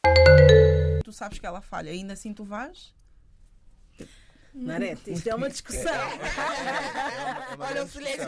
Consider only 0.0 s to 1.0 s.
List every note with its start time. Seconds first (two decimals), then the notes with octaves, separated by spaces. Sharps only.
0.04 E2 C5
0.16 C5
0.26 D3 C5
0.38 B4
0.49 A4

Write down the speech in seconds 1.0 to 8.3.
tu sabes que ela falha, ainda assim tu vais? Marete, isto é uma discussão. É uma- é uma Olha, o silêncio,